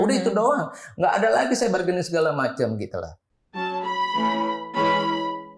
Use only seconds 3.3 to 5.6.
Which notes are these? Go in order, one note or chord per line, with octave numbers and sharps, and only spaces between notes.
F#3 C#4 A5
B5
E3 A3 C#4
E3 G#3 C#4 B5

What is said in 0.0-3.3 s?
Udah itu doang. Nggak ada lagi saya bargaining segala macam gitu lah.